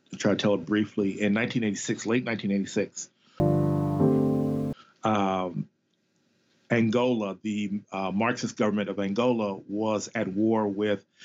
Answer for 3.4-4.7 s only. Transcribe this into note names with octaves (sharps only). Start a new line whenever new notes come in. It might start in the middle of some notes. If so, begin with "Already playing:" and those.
Already playing: G2 D3 F3 D4
D3 A3 C4 G4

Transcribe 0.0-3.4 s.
try to tell it briefly. In 1986, late 1986,